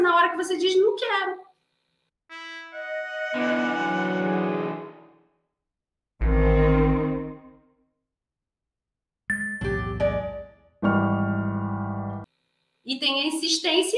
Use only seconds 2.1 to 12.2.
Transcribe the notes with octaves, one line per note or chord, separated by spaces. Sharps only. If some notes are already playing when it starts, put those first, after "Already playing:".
E4
D#5 F#5
D3 E3 B3
F#3
G#4
A1 D#3 C4
G#3 A6
B1 E2 A2 F#3 G4
G#3 D5
G#1 E3 G3 C#6 F6